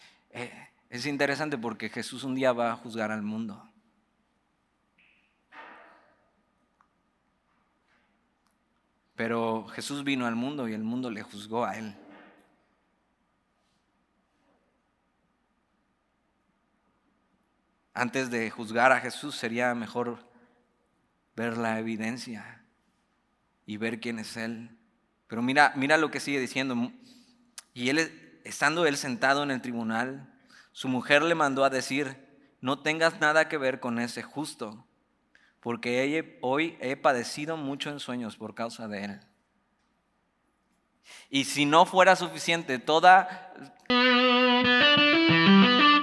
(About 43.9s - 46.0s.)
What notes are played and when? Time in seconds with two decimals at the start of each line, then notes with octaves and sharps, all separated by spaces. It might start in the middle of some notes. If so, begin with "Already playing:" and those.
Already playing: B3
44.64 B3
44.81 D4
44.97 D4
45.13 E4
45.30 E3
45.46 G3
45.62 B3
45.79 D4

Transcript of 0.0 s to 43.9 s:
Eh, es interesante porque Jesús un día va a juzgar al mundo. Pero Jesús vino al mundo y el mundo le juzgó a él. Antes de juzgar a Jesús sería mejor ver la evidencia y ver quién es Él. Pero mira, mira lo que sigue diciendo. Y él, estando él sentado en el tribunal, su mujer le mandó a decir, no tengas nada que ver con ese justo, porque hoy he padecido mucho en sueños por causa de él. Y si no fuera suficiente toda